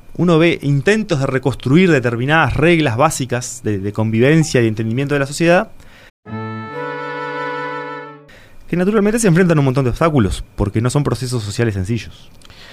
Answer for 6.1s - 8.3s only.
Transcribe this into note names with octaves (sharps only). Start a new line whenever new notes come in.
A2 A3 A4
D3 C#4 D4 B4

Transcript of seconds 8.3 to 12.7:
que naturalmente se enfrentan a un montón de obstáculos, porque no son procesos sociales sencillos.